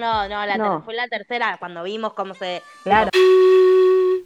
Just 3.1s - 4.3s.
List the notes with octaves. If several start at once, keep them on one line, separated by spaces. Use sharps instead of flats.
F#4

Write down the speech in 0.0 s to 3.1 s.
no, no, la No. fue la tercera cuando vimos cómo se, Claro.